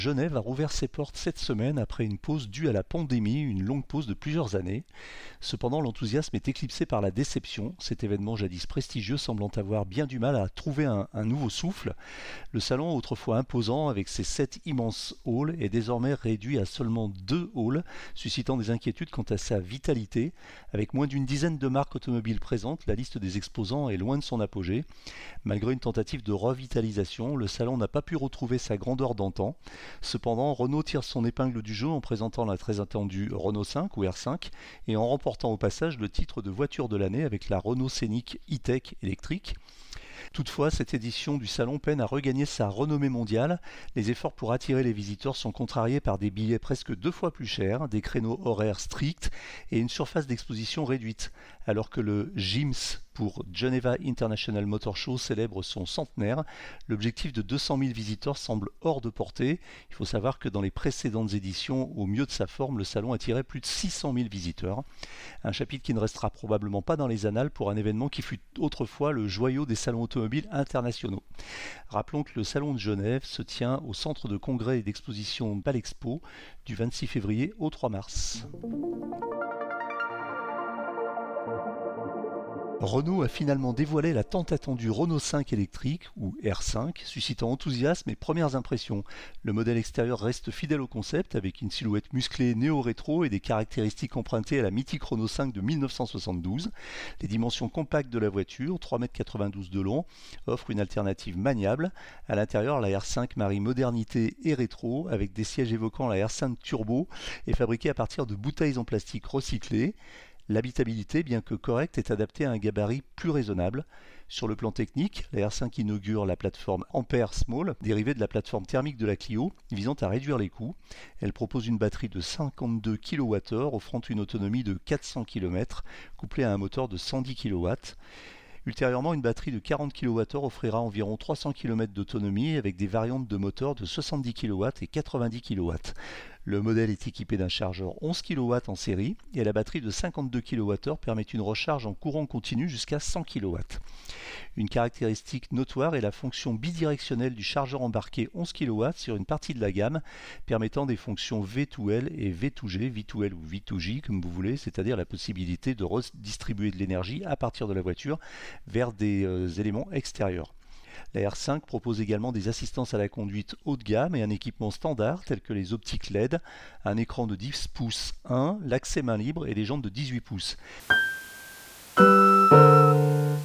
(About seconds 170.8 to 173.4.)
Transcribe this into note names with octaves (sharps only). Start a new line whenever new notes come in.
G6
G3 B4 E6 F#6
D3 A#4 C5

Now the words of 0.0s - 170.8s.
Genève a rouvert ses portes cette semaine après une pause due à la pandémie, une longue pause de plusieurs années. Cependant, l'enthousiasme est éclipsé par la déception. Cet événement jadis prestigieux semblant avoir bien du mal à trouver un, nouveau souffle. Le salon, autrefois imposant avec ses sept immenses halls, est désormais réduit à seulement deux halls, suscitant des inquiétudes quant à sa vitalité. Avec moins d'une dizaine de marques automobiles présentes, la liste des exposants est loin de son apogée. Malgré une tentative de revitalisation, le salon n'a pas pu retrouver sa grandeur d'antan. Cependant, Renault tire son épingle du jeu en présentant la très attendue Renault 5 ou R5 et en remportant au passage le titre de voiture de l'année avec la Renault Scénic e-Tech électrique. Toutefois, cette édition du salon peine à regagner sa renommée mondiale. Les efforts pour attirer les visiteurs sont contrariés par des billets presque deux fois plus chers, des créneaux horaires stricts et une surface d'exposition réduite, alors que le GIMS pour Geneva International Motor Show célèbre son centenaire. L'objectif de 200 000 visiteurs semble hors de portée. Il faut savoir que dans les précédentes éditions, au mieux de sa forme, le salon attirait plus de 600 000 visiteurs. Un chapitre qui ne restera probablement pas dans les annales pour un événement qui fut autrefois le joyau des salons automobiles internationaux. Rappelons que le salon de Genève se tient au centre de congrès et d'exposition Balexpo du 26 février au 3 mars. Renault a finalement dévoilé la tant attendue Renault 5 électrique, ou R5, suscitant enthousiasme et premières impressions. Le modèle extérieur reste fidèle au concept, avec une silhouette musclée néo-rétro et des caractéristiques empruntées à la mythique Renault 5 de 1972. Les dimensions compactes de la voiture, 3,92 m de long, offrent une alternative maniable. À l'intérieur, la R5 marie modernité et rétro, avec des sièges évoquant la R5 Turbo et fabriquée à partir de bouteilles en plastique recyclées. L'habitabilité, bien que correcte, est adaptée à un gabarit plus raisonnable. Sur le plan technique, la R5 inaugure la plateforme Ampere Small, dérivée de la plateforme thermique de la Clio, visant à réduire les coûts. Elle propose une batterie de 52 kWh, offrant une autonomie de 400 km, couplée à un moteur de 110 kW. Ultérieurement, une batterie de 40 kWh offrira environ 300 km d'autonomie avec des variantes de moteurs de 70 kW et 90 kW. Le modèle est équipé d'un chargeur 11 kW en série et la batterie de 52 kWh permet une recharge en courant continu jusqu'à 100 kW. Une caractéristique notoire est la fonction bidirectionnelle du chargeur embarqué 11 kW sur une partie de la gamme, permettant des fonctions V2L et V2G, V2L ou V2J comme vous voulez, c'est-à-dire la possibilité de redistribuer de l'énergie à partir de la voiture vers des euh, éléments extérieurs. La R5 propose également des assistances à la conduite haut de gamme et un équipement standard tel que les optiques LED, un écran de 10 pouces 1, l'accès main libre et des jantes de 18 pouces.